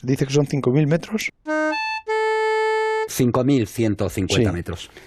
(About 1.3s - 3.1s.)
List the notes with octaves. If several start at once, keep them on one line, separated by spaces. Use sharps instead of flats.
D#4
A5
A4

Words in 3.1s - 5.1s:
5.150 metros.